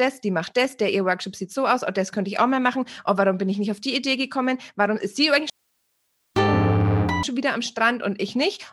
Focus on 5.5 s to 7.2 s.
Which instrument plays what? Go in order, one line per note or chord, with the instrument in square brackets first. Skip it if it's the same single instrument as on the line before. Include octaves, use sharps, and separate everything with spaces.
[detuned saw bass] G#2 [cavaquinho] G4 A4
[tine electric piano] F2 D4
[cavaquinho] B5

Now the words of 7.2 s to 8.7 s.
schon wieder am Strand und ich nicht?